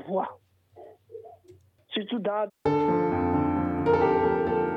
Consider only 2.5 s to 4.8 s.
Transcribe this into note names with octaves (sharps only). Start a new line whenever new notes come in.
D3 A4
F3
F2
D3
F3
D3
A#4
A4
F2 G4
F3 A4
F3 A4